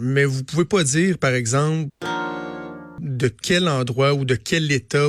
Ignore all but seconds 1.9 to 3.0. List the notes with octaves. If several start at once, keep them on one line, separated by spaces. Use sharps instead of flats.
D#2 F3 A#3 D4 F4 A#4 C#5 F#5